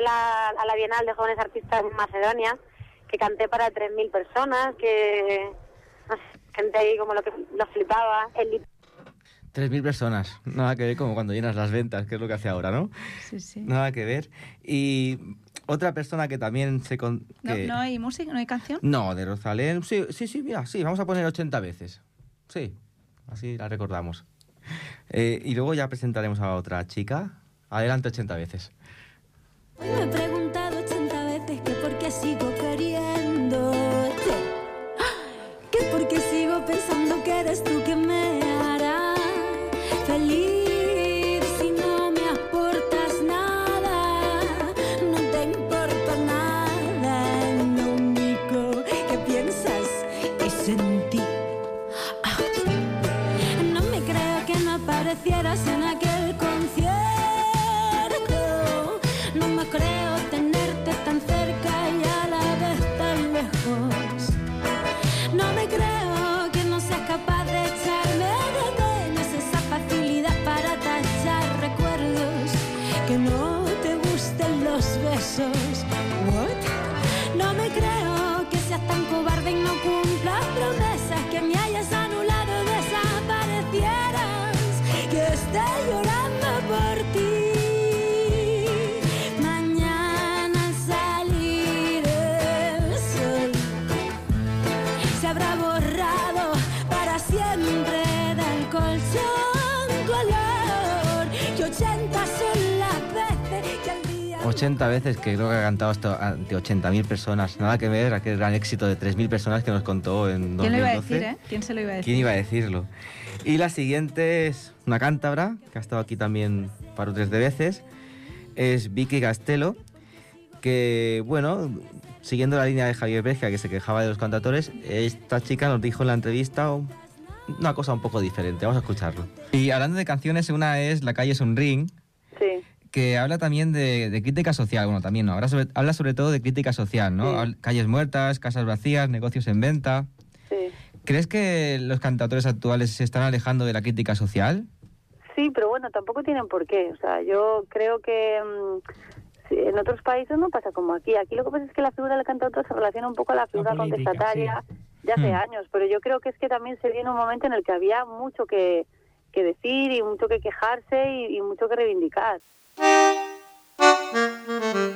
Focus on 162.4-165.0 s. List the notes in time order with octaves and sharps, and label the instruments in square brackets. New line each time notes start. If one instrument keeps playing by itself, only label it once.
[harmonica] D#4 G4
D4 F#4
A#3
A#3
A3
G3